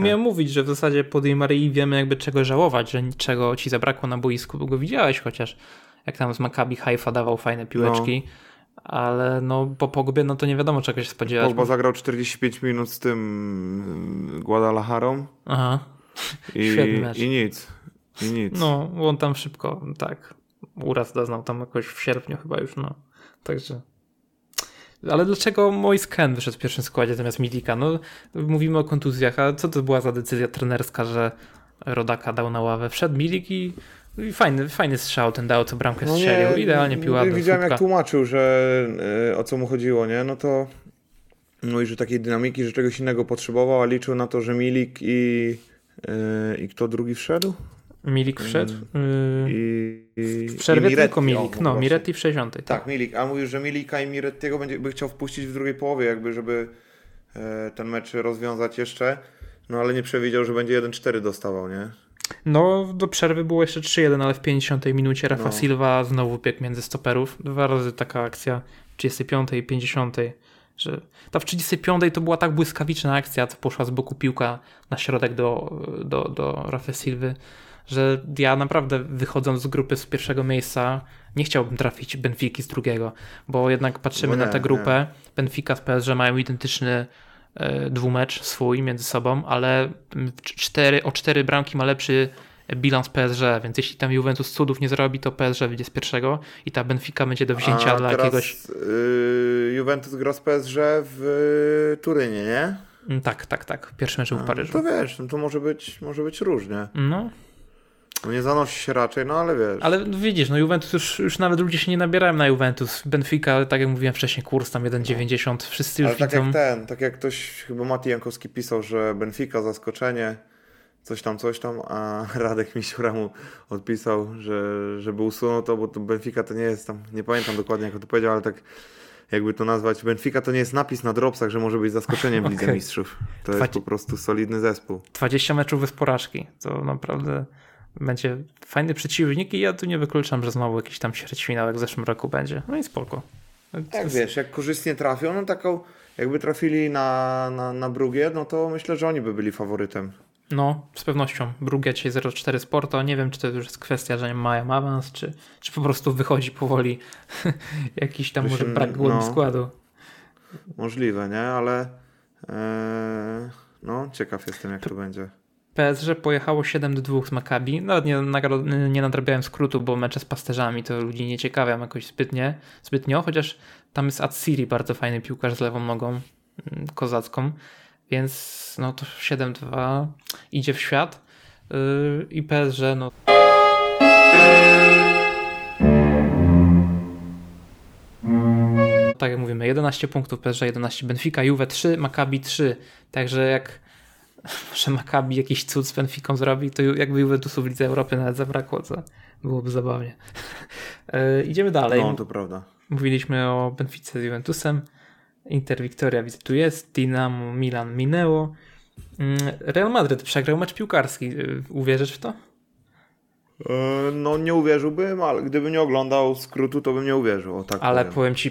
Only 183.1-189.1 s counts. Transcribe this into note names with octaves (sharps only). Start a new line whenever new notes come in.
G#4 C5 D5 F5
C#4 G#4 E5 E7
F3 F4 F#4 C5
D2
F2
A#2
C#5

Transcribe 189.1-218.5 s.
tak jak mówimy, 11 punktów, PSG 11, Benfica, Juve 3, Maccabi 3. Także jak że Maccabi jakiś cud z Benficą zrobi, to jakby Juventusu w Lidze Europy nawet zabrakło, co byłoby zabawnie. Yy, idziemy dalej. No, to prawda. Mówiliśmy o Benfice z Juventusem. Inter Victoria widzę tu jest, Dinamo Milan minęło. Yy, Real Madrid przegrał mecz piłkarski. Yy, uwierzysz w to? E, no nie uwierzyłbym, ale gdybym nie oglądał skrótu, to bym nie uwierzył. Tak ale powiem. powiem ci,